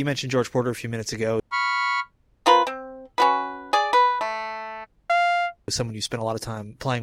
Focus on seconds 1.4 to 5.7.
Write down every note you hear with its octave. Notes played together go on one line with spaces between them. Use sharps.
B5 C#6 F6
C4 F4 A#4 B4
C4
C#4 F#4 B4
G#4 D5
B4
A3
F5